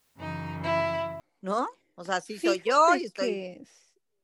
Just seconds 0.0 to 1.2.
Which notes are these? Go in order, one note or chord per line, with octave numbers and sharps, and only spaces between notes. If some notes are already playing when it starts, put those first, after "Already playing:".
F#2 C#3 E3 D#4
E4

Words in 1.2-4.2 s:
¿no? O sea, sí soy yo y estoy...